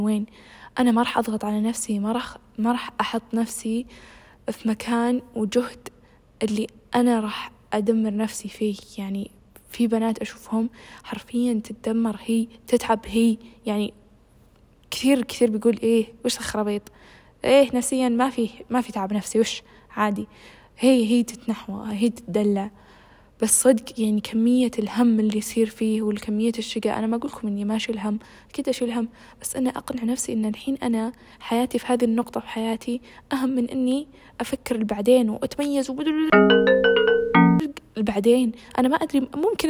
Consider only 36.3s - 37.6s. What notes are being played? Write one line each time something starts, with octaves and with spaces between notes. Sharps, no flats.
G3 C4 G#4
A#4
C5
A#4
A4
A#4
F3 A#3 C#4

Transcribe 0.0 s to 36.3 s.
وين. أنا ما راح أضغط على نفسي ما راح ما راح أحط نفسي في مكان وجهد اللي أنا راح أدمر نفسي فيه. يعني في بنات أشوفهم حرفيا تتدمر هي تتعب هي يعني كثير كثير بيقول إيه وش الخرابيط؟ إيه نفسيا ما في ما في تعب نفسي وش؟ عادي. هي هي تتنحوى هي تتدلع. بس صدق يعني كمية الهم اللي يصير فيه والكمية الشقاء أنا ما أقولكم إني ما أشيل هم أكيد أشيل هم بس أنا أقنع نفسي إن الحين أنا حياتي في هذه النقطة في حياتي أهم من إني أفكر البعدين وأتميز